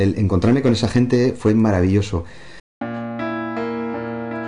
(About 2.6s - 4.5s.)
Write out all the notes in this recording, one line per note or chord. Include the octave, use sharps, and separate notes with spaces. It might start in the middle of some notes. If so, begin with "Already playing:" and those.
A#2
E4
A#3
A#2
E4